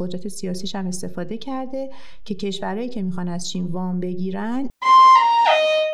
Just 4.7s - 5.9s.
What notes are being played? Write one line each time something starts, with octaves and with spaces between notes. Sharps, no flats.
C6
A#5
D#5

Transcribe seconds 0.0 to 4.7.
قدرت سیاسیش هم استفاده کرده که کشورهایی که می‌خوان از چین وام بگیرن